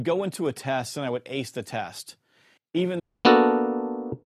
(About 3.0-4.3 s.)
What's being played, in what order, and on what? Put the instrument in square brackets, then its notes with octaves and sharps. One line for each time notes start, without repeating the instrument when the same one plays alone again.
[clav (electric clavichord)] A#3 B3 D4 F#4 A4 A#4